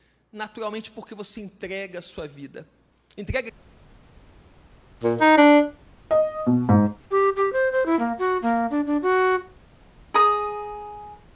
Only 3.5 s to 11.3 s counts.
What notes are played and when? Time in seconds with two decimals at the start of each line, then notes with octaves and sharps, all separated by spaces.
5.04 A#2
5.20 D#4
5.38 D4
6.11 D#5
6.46 B2
6.69 G#2
7.11 G4
7.37 G4
7.53 C5
7.72 C5
7.86 E4
7.99 A#3
8.19 F#4
8.42 A#3
8.71 D4
8.87 D4
9.02 F#4
10.14 G#4 A#5 D#6